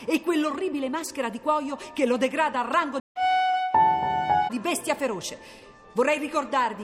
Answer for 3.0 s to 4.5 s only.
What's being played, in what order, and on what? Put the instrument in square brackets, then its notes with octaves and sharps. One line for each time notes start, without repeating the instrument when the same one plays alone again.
[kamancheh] F#5
[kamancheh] F#5 [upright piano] A5
[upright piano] A5
G#5